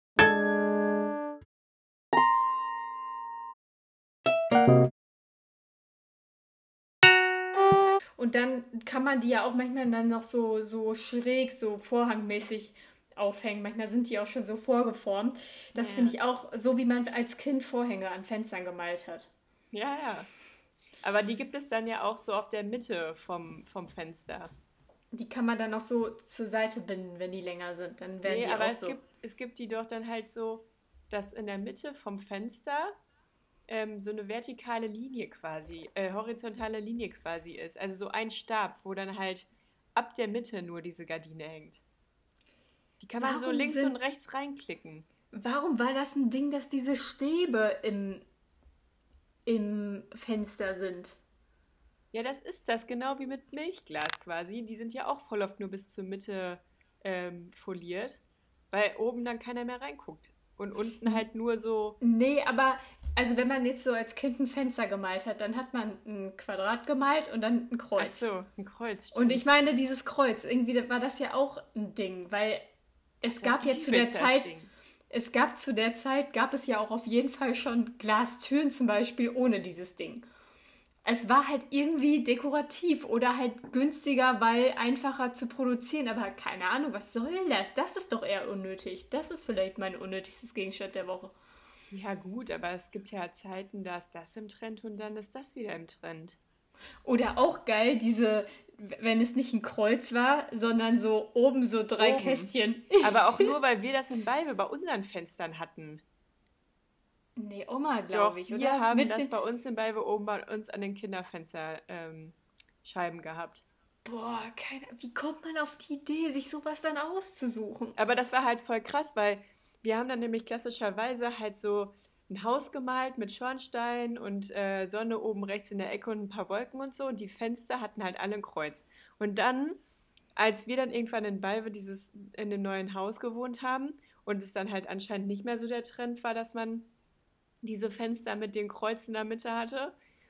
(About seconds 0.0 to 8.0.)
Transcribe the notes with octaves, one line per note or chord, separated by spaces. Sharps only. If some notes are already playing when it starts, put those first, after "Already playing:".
G#3 D4 A4 G#6
A#5 C6
E5
A#3 D5 F#5
C3 F#4 D#5
F#4 A#5
G4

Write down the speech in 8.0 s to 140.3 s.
Und dann kann man die ja auch manchmal dann noch so, so schräg, so vorhangmäßig aufhängen. Manchmal sind die auch schon so vorgeformt. Das ja. finde ich auch so, wie man als Kind Vorhänge an Fenstern gemalt hat. Ja, ja. Aber die gibt es dann ja auch so auf der Mitte vom, vom Fenster. Die kann man dann noch so zur Seite binden, wenn die länger sind. Dann werden nee, die aber auch es, so. gibt, es gibt die doch dann halt so dass in der Mitte vom Fenster ähm, so eine vertikale Linie quasi, äh, horizontale Linie quasi ist. Also so ein Stab, wo dann halt ab der Mitte nur diese Gardine hängt. Die kann man Warum so links sind... und rechts reinklicken. Warum war das ein Ding, dass diese Stäbe im, im Fenster sind? Ja, das ist das, genau wie mit Milchglas quasi. Die sind ja auch voll oft nur bis zur Mitte ähm, foliert, weil oben dann keiner mehr reinguckt. Und unten halt nur so. Nee, aber also wenn man jetzt so als Kind ein Fenster gemalt hat, dann hat man ein Quadrat gemalt und dann ein Kreuz. Ach so, ein Kreuz. Stimmt. Und ich meine, dieses Kreuz, irgendwie war das ja auch ein Ding, weil es gab ja, ja zu der Zeit, Ding. es gab zu der Zeit, gab es ja auch auf jeden Fall schon Glastüren zum Beispiel ohne dieses Ding. Es war halt irgendwie dekorativ oder halt günstiger, weil einfacher zu produzieren. Aber keine Ahnung, was soll das? Das ist doch eher unnötig. Das ist vielleicht mein unnötigstes Gegenstand der Woche. Ja, gut, aber es gibt ja Zeiten, da ist das im Trend und dann ist das wieder im Trend. Oder auch geil, diese, wenn es nicht ein Kreuz war, sondern so oben so drei oben. Kästchen. Aber auch nur, weil wir das in Balve bei unseren Fenstern hatten. Nee, Oma, glaube ich, oder? Wir haben Mit das bei uns in Balve oben bei uns an den Kinderfensterscheiben ähm, gehabt. Boah, keine, wie kommt man auf die Idee, sich sowas dann auszusuchen? Aber das war halt voll krass, weil wir haben dann nämlich klassischerweise halt so ein Haus gemalt mit Schornstein und äh, Sonne oben rechts in der Ecke und ein paar Wolken und so. Und die Fenster hatten halt alle ein Kreuz. Und dann, als wir dann irgendwann in Balve dieses, in dem neuen Haus gewohnt haben und es dann halt anscheinend nicht mehr so der Trend war, dass man diese Fenster mit den Kreuzen in der Mitte hatte,